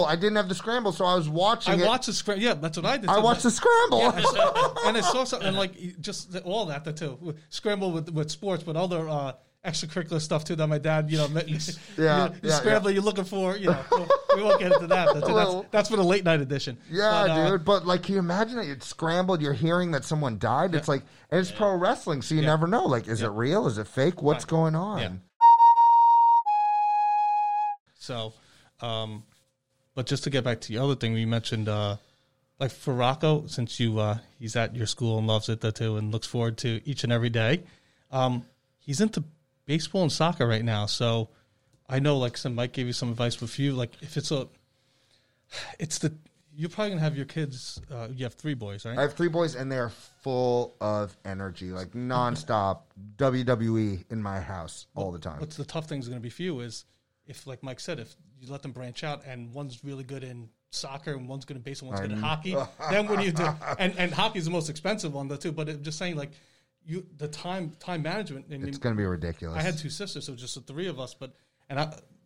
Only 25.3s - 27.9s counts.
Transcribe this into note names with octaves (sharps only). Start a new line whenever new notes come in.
A#5
A#5
A#5
G#5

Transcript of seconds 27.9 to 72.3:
So, um, but just to get back to the other thing we mentioned, uh, like for Rocco, since you uh, he's at your school and loves it too, and looks forward to each and every day. Um, he's into baseball and soccer right now, so I know like some Mike gave you some advice with you. Like if it's a, it's the you're probably gonna have your kids. Uh, you have three boys, right? I have three boys, and they're full of energy, like nonstop WWE in my house all the time. What's the tough thing is going to be for you is if, like Mike said, if you let them branch out and one's really good in soccer and one's good in baseball, one's good in hockey, then what do you do? And and hockey is the most expensive one though too. But I'm just saying, like you, the time time management. I mean, It's going to be ridiculous. I had two sisters, so just the three of us. But and I